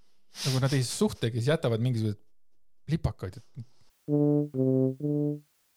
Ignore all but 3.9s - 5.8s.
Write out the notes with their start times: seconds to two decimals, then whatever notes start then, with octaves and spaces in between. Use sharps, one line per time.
4.08 D3
4.54 C3
5.00 D3